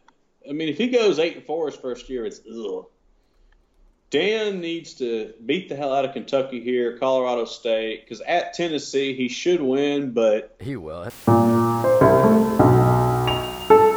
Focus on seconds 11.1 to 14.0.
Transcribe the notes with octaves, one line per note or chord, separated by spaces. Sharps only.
A#2
C5
C2
A3
B1
F7
A4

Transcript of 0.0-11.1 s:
I mean, if he goes eight and four his first year, it's ugh. Dan needs to beat the hell out of Kentucky here, Colorado State, because at Tennessee he should win, but He will.